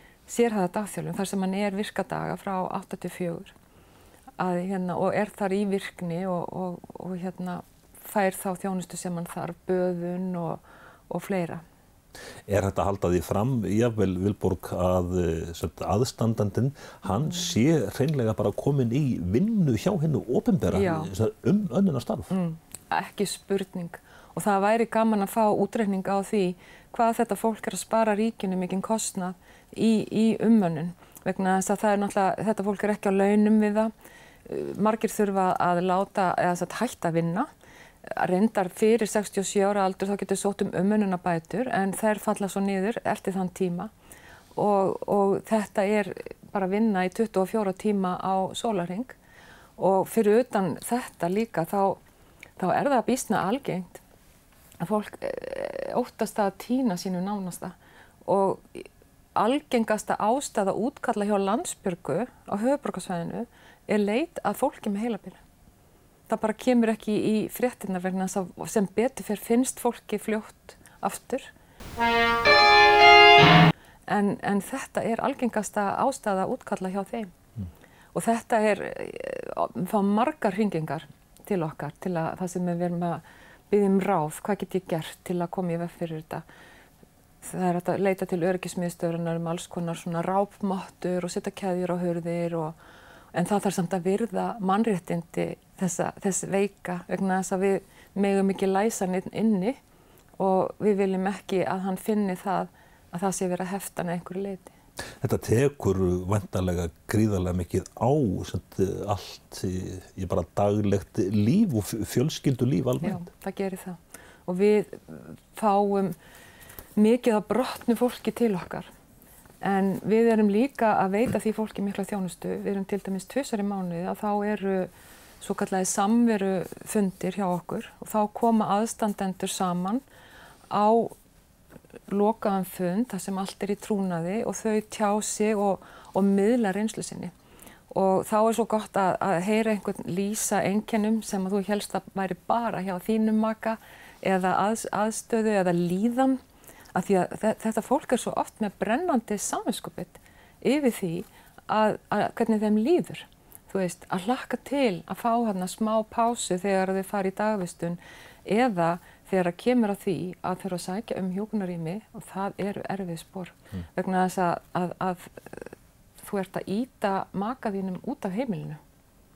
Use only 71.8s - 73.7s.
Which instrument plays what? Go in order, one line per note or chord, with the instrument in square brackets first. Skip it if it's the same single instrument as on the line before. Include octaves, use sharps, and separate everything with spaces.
[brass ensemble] A#3
[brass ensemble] F4 G#4 [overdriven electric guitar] D5
[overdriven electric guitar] F5
[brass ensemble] G#2 [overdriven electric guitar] D3 E3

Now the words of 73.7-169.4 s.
En, en þetta er algengasta ástæða útkalla hjá þeim. Mm. og þetta er eh, margar hringingar til okkar til að það sem við erum að byggja um ráð, hvað get ég gert til að koma í vefð fyrir þetta það er að leita til örgismiðstöðurinnar um alls konar svona rápmáttur og setja keðjur á hörðir og, en það þarf samt að virða mannréttindi þessa, þess veika vegna þess að við megum ekki læsa hann inni og við viljum ekki að hann finni það að það sé verið að hefta hann einhverju leiti. Þetta tekur vantarlega gríðarlega mikið á samt, allt í, í bara daglegt líf og fjölskyldu líf almennt. Já, það gerir það. Og við fáum mikið af brotnu fólki til okkar. En við erum líka að veita því fólki mikla þjónustu. Við erum til dæmis tvisar í mánuði að þá eru svo kallagi samveru fundir hjá okkur og þá koma aðstandendur saman á lokaðan fund þar sem allt er í trúnaði og þau tjá sig og, og miðla reynslu sinni. Og þá er svo gott að, að heyra einhvern lýsa enginnum sem að þú helst að væri bara hjá þínum maka eða að, aðstöðu eða líðan. Af því að þetta fólk er svo oft með brennandi saminskupið yfir því að, að hvernig þeim líður þú veist, að hlakka til að fá hérna smá pásu þegar þið fari í dagvistun eða þegar það kemur að því að þurfa að sækja um hjókunarími og það eru erfið spór mm. vegna þess að, að, að þú ert að íta makaðínum út af heimilinu